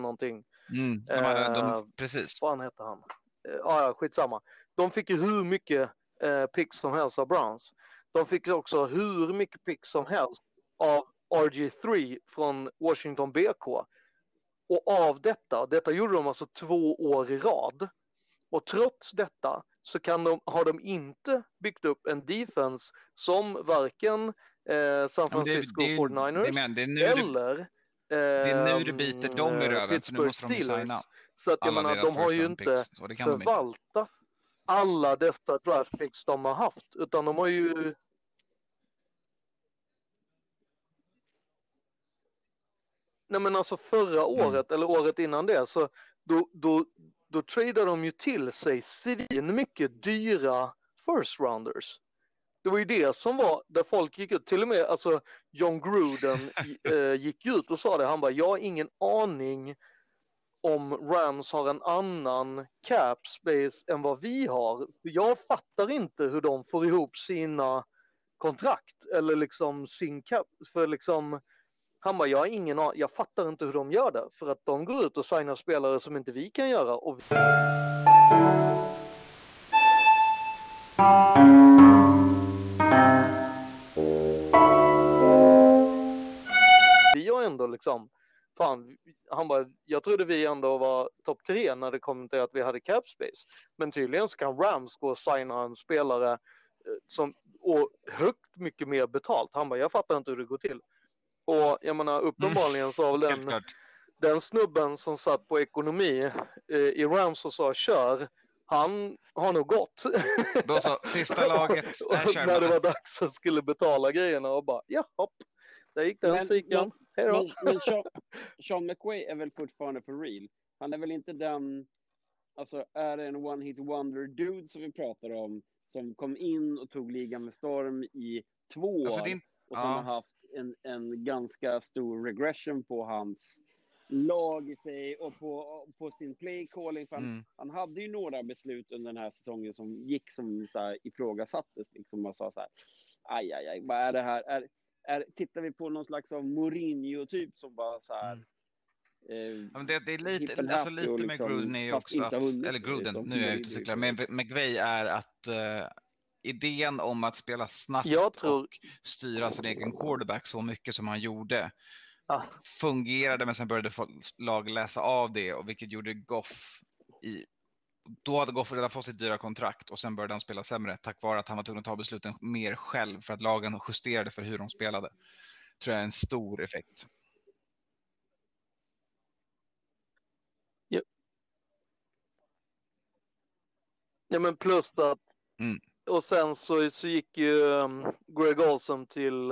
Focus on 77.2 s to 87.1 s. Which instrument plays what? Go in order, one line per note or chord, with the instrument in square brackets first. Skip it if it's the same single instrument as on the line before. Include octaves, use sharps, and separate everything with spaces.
[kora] D3 F5
[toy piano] A5
[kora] D3 F#3 E4
[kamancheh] A5
[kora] G3
C#3
G2
D#4
C3
[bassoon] D#2
[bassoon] D2 [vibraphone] D#4 [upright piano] E5 B5 C#6
[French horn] C4 [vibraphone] A4 D#5
[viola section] F#5